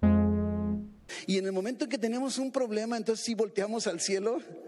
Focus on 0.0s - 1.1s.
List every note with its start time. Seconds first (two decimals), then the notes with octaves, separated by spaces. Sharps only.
0.02 F2 G#3